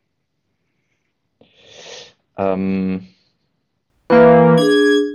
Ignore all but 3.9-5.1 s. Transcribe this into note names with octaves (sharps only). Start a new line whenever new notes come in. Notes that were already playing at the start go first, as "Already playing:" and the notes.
E3 A#3 B4 E5
D4 G#4 G#6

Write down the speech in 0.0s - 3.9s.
Ähm,